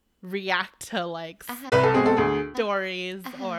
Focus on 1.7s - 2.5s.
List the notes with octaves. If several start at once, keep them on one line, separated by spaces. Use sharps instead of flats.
C2 B4
A4
B2 G#3 C4 G#4
A4
D2 G#4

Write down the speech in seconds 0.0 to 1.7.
react to like Uh-huh.